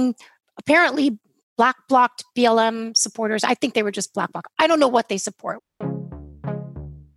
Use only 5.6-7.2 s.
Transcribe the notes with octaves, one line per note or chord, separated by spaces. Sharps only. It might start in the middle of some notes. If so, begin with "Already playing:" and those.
C#3 F3 G#3
D2
C#3 F3 G#3
D2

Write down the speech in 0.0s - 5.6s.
apparently black blocked BLM supporters. I think they were just black bloc. I don't know what they support.